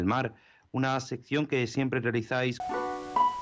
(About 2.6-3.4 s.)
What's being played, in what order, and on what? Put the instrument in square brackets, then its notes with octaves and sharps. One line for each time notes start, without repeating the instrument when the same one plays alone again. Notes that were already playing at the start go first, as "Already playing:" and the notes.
Already playing: [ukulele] F#5
D4 F#4 B4
B5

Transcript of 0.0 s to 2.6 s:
mar. Una sección que siempre realizáis